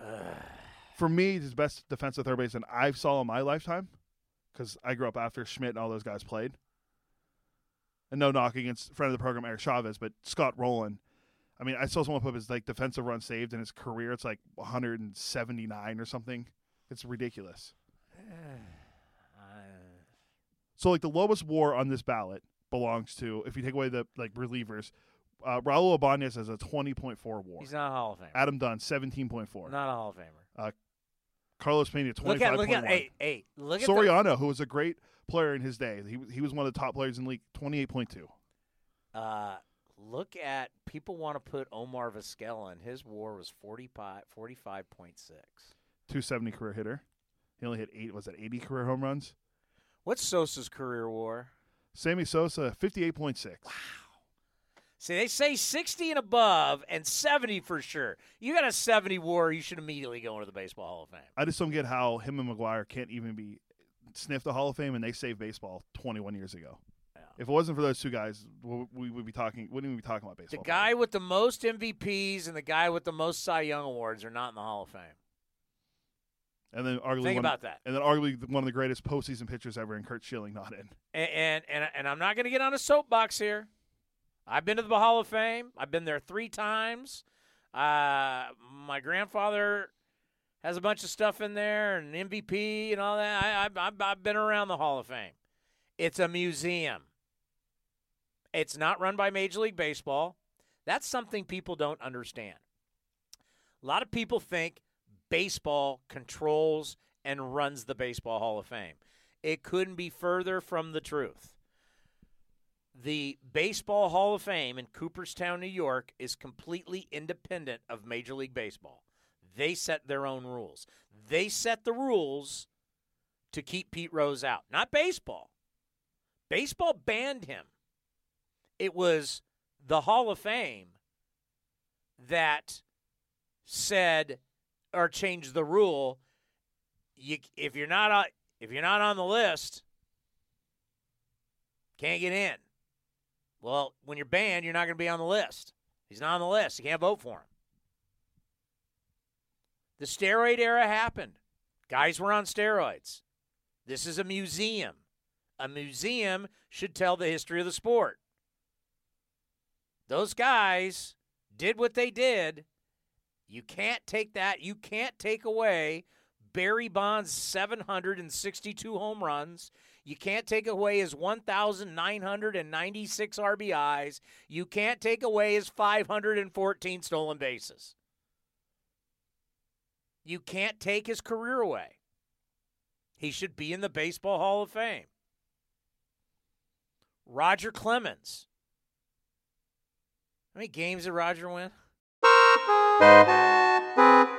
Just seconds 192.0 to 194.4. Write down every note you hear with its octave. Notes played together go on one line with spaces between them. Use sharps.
A#4 C5 A#5 C#6 E6
G#4
G#2 D#4 B4 C5 D#5 C6
F#4 A5
C4 G#4 B4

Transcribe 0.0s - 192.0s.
For me, the best defensive third baseman I've saw in my lifetime because I grew up after Schmidt and all those guys played. And no knock against friend of the program Eric Chavez, but Scott Rolen. I mean, I saw someone put up his like defensive run saved in his career. It's like 179 or something. It's ridiculous. So like the lowest WAR on this ballot belongs to if you take away the like relievers, uh, Raul Ibanez has a 20.4 WAR. He's not a Hall of Famer. Adam Dunn 17.4. Not a Hall of Famer. Uh, Carlos Pena 25.1. Look at look at hey hey look at Soriano, who was a great player in his day, he he was one of the top players in the league. 28.2. uh, look at people want to put Omar Vizquela in. His WAR was 45 45.6. 270 career hitter. He only hit eight. Was that 80 career home runs? What's Sosa's career WAR? Sammy Sosa 58.6. See, they say 60 and above and 70 for sure. You got a 70 WAR, you should immediately go into the Baseball Hall of Fame. I just don't get how him and McGwire can't even be sniffed the Hall of Fame, and they saved baseball 21 years ago. If it wasn't for those two guys, we we would be talking. Wouldn't even be talking about baseball? The guy with the most MVPs and the guy with the most Cy Young awards are not in the Hall of Fame. And then arguably Think one, about that. And then arguably one of the greatest postseason pitchers ever, in Curt Schilling, not in. And and and, and I'm not going to get on a soapbox here. I've been to the Hall of Fame. I've been there three times. Uh, my grandfather has a bunch of stuff in there and MVP and all that. I, I, I've, I've been around the Hall of Fame. It's a museum. It's not run by Major League Baseball. That's something people don't understand. A lot of people think baseball controls and runs the Baseball Hall of Fame. It couldn't be further from the truth. The Baseball Hall of Fame in Cooperstown, New York is completely independent of Major League Baseball. They set their own rules. They set the rules to keep Pete Rose out, not baseball. Baseball banned him. It was the Hall of Fame that said or changed the rule. You, if you're not on, if you're not on the list, can't get in. Well, when you're banned, you're not going to be on the list. He's not on the list. You can't vote for him. The steroid era happened. Guys were on steroids. This is a museum. A museum should tell the history of the sport. Those guys did what they did. You can't take that. You can't take away Barry Bonds' 762 home runs. You can't take away his 1,996 RBIs. You can't take away his 514 stolen bases. You can't take his career away. He should be in the Baseball Hall of Fame. Roger Clemens. How many games did Roger win?